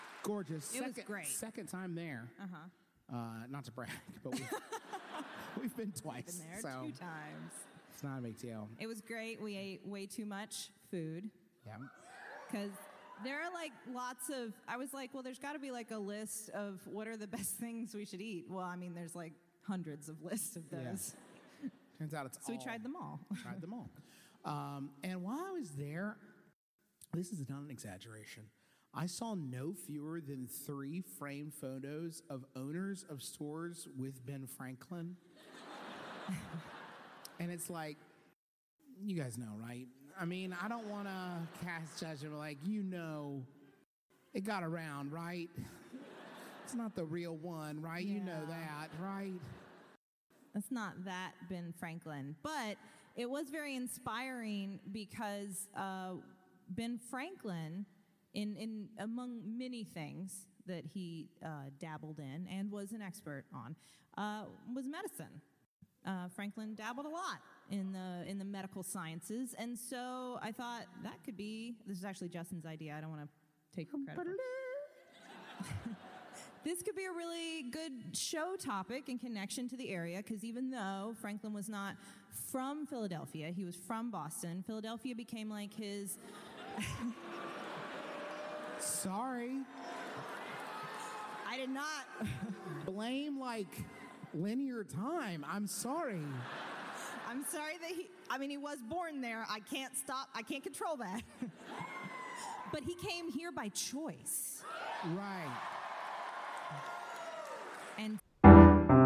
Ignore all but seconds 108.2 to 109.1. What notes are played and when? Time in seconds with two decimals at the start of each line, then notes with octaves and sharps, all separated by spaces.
108.44 E2 E3 G3 D4
108.89 C3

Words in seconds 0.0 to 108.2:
gorgeous. It was great. Second time there. Uh-huh. not to brag, but we've, we've been twice. Been there so two times. it's not a big deal. It was great. We ate way too much food Yeah. because there are like lots of. I was like, well, there's got to be like a list of what are the best things we should eat. Well, I mean, there's like hundreds of lists of Yeah. those. Turns out it's So we tried them all. tried them all. Um, and while I was there, this is not an exaggeration. I saw no fewer than three framed photos of owners of stores with Ben Franklin. and it's like, you guys know, right? I mean, I don't want to cast judgment, like, you know, it got around, right? It's not the real one, right? You know that, right? That's not that Ben Franklin, but it was very inspiring because uh, Ben Franklin, in, in among many things that he uh, dabbled in and was an expert on, uh, was medicine. Uh, Franklin dabbled a lot in the in the medical sciences, and so I thought that could be. This is actually Justin's idea. I don't want to take credit. This could be a really good show topic in connection to the area because even though Franklin was not from Philadelphia, he was from Boston. Philadelphia became like his. Sorry. I did not. blame like linear time. I'm sorry. I'm sorry that he. I mean, he was born there. I can't stop. I can't control that. but he came here by choice Right. and